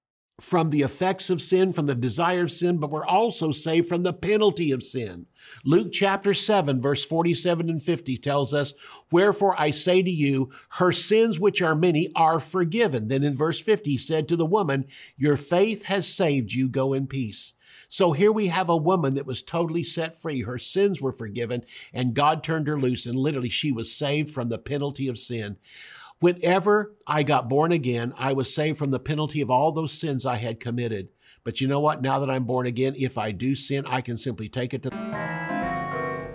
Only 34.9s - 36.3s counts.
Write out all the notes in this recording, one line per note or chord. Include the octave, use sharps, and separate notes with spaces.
G3 A3
D#2 E3 E4 D#5 C6 A#6
G#3 C4 D4 F4
G1 F3 F#4 C5 A#6
C3 A#4 B4 F6